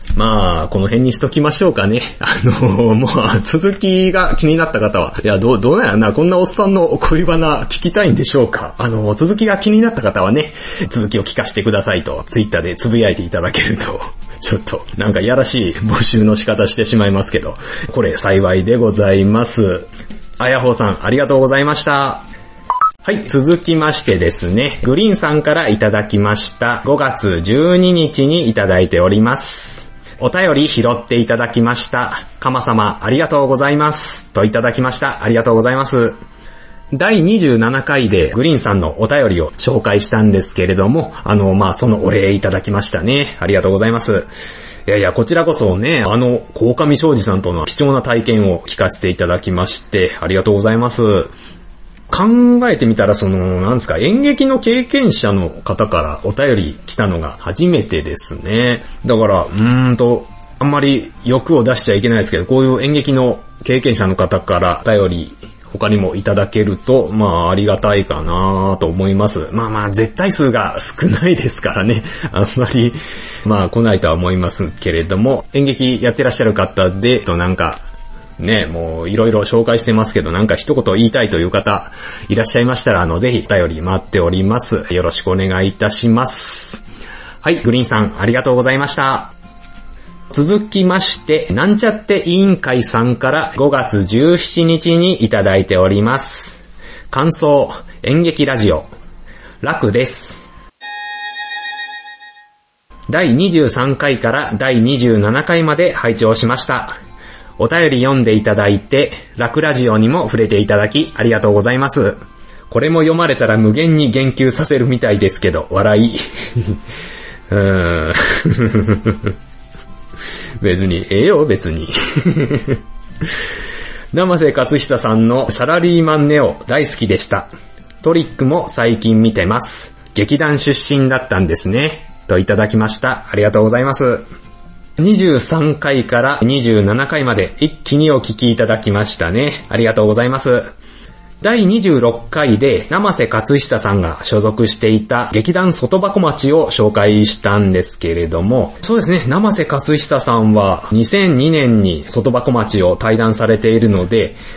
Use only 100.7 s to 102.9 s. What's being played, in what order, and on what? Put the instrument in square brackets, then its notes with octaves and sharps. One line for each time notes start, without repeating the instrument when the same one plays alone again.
[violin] G#5 A#6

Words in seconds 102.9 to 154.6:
第23回から第27回まで拝聴しました。お便り読んでいただいて、ラクラジオにも触れていただき、ありがとうございます。これも読まれたら無限に言及させるみたいですけど、笑い。うーん別に、ええよ、別に。生瀬勝久さんのサラリーマンネオ大好きでした。トリックも最近見てます。劇団出身だったんですね。といただきました。ありがとうございます。23回から27回まで一気にお聞きいただきましたね。ありがとうございます。第26回で生瀬勝久さんが所属していた劇団外箱町を紹介したんですけれども、そうですね、生瀬勝久さんは2002年に外箱町を退団されているので、